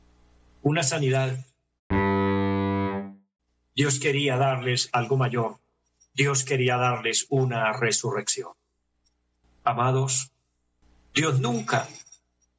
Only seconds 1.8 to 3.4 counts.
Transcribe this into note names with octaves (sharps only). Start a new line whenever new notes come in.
G2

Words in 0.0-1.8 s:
una sanidad,